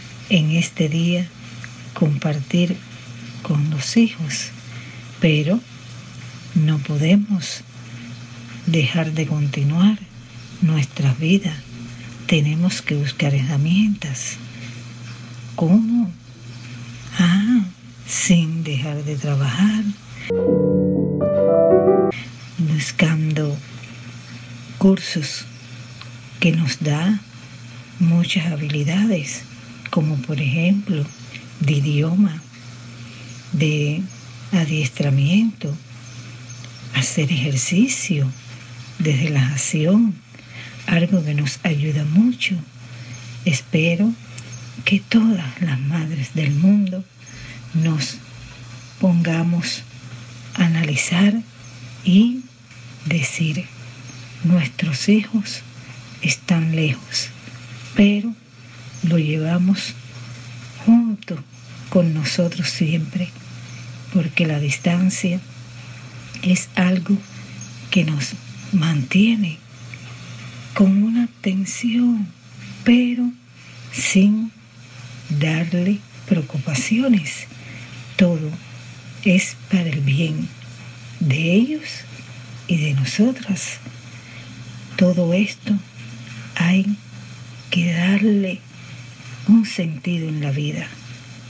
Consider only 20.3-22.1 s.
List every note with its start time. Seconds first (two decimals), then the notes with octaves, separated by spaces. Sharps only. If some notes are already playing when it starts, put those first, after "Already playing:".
Already playing: F#2 A#4
20.39 B4
20.47 D3 F#3
20.71 F#2
20.96 D3 F#3
21.21 G2 D5
21.37 B4
21.46 E3 E5
21.54 D5
21.70 G2 F#4
21.87 G4
21.95 E3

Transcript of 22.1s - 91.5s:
buscando cursos que nos da muchas habilidades, como por ejemplo de idioma, de adiestramiento, hacer ejercicio de relajación, algo que nos ayuda mucho. Espero que todas las madres del mundo nos pongamos a analizar y decir, nuestros hijos están lejos, pero lo llevamos junto con nosotros siempre, porque la distancia es algo que nos mantiene con una atención, pero sin darle preocupaciones. Todo es para el bien de ellos y de nosotras. Todo esto hay que darle un sentido en la vida.